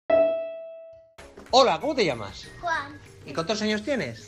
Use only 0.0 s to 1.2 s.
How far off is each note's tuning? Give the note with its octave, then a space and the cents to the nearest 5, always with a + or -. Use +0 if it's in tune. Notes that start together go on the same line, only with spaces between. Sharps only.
E5 -10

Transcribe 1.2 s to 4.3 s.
Hola, ¿cómo te llamas? Juan, ¿Y cuántos años tienes?